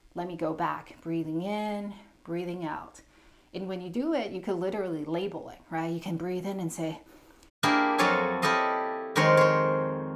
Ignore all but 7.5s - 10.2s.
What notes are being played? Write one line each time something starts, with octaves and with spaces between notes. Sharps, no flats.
A#3 D4 E4 G4 G#4 A#4
F2 F#3 A4 C#5 F5 G#5
E4 G4 A4 D#5 F5
F2 D#3 G#3 A#4 C5 C#5
C5 C#5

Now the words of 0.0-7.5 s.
Let me go back. Breathing in, breathing out. And when you do it, you can literally label it, right? You can breathe in and say,